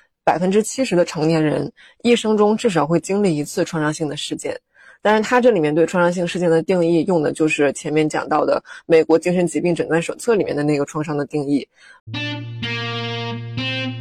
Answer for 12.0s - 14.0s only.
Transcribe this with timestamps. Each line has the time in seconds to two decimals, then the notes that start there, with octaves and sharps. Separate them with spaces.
12.07 A2
12.15 A#2 D4
12.63 A#3
13.58 C4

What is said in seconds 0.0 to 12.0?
百分之七十的成年人一生中至少会经历一次创伤性的事件。但是它这里面对创伤性事件的定义用的就是前面讲到的美国精神疾病诊断手册里面的那个创伤的定义。